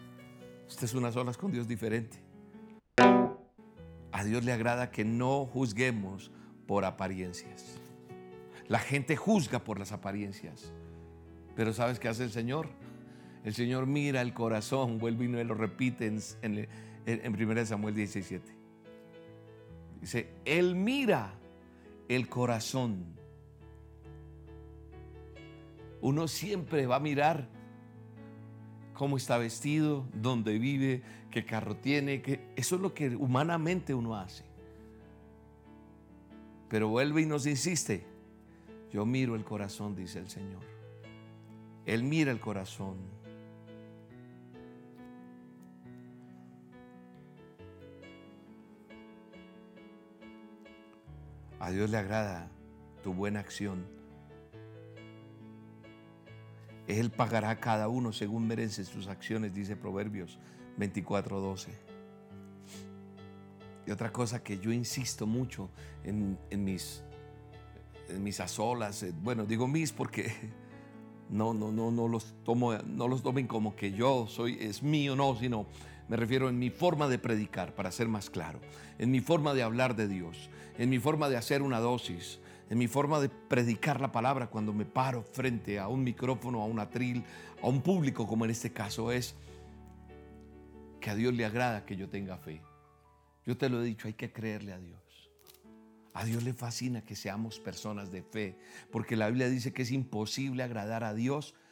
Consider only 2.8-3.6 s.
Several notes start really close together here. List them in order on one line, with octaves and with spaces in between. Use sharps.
B2 B3 G3